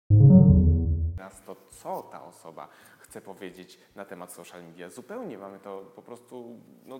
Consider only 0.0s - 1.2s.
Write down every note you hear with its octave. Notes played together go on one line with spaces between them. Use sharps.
G#2
C#3
F#3
D3
E2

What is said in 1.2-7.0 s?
nas to, co ta osoba chce powiedzieć na temat social media. Zupełnie mamy to po prostu, no